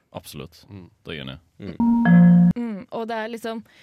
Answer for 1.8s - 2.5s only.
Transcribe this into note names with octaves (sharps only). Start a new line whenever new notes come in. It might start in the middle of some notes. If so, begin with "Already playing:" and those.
Already playing: A#3
F3